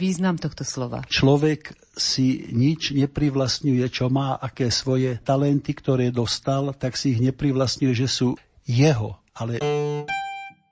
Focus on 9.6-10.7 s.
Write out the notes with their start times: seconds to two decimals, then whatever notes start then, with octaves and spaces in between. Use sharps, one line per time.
9.61 D3
10.08 G5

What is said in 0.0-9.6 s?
význam tohto slova. Človek si nič neprivlastňuje, čo má, aké svoje talenty, ktoré dostal, tak si ich neprivlastňuje, že sú jeho ale